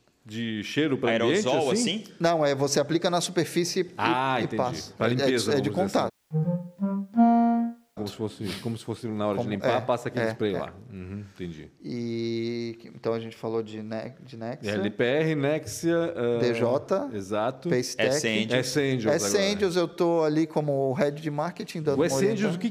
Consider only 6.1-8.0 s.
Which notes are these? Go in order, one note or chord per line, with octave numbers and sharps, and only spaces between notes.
D#3
F3
G3
A#3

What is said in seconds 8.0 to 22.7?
como, se fosse, como se fosse na hora como, de limpar, é, passa aquele é, spray é. lá. Uhum, entendi. E então a gente falou de, ne, de Nexia. LPR, Nexia, uh, DJ, exato. Pacetech, S Angels. S Angels eu estou ali como head de marketing dando O S Angels o que,